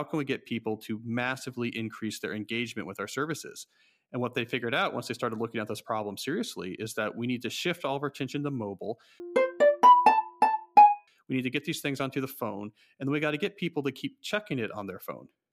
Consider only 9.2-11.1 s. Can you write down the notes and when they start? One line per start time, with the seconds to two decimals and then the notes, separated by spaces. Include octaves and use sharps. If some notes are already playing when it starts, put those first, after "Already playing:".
Already playing: F4
9.36 C5
9.60 D5
9.83 B5
10.06 A5
10.42 A5
10.77 G#5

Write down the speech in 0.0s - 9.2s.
can we get people to massively increase their engagement with our services. And what they figured out once they started looking at this problem seriously is that we need to shift all of our attention to mobile.